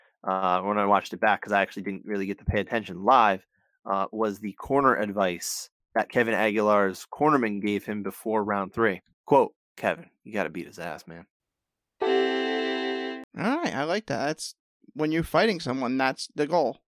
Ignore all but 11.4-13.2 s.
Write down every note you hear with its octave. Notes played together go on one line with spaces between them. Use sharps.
C4 E4 G4 A4 F#5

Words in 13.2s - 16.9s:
All right, I like that. That's when you're fighting someone, that's the goal.